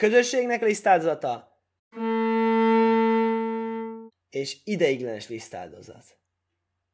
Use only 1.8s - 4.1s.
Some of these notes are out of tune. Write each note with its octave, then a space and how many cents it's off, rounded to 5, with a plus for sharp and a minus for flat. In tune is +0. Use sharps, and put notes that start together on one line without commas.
A3 +40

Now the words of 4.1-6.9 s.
és ideiglenes lisztázat.